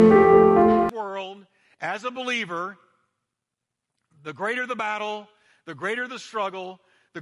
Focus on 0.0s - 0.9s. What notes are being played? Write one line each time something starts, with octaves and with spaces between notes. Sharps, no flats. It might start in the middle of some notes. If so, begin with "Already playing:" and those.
Already playing: F3 A3
G4
A3
F4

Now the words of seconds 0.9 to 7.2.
world as a believer, the greater the battle, the greater the struggle, the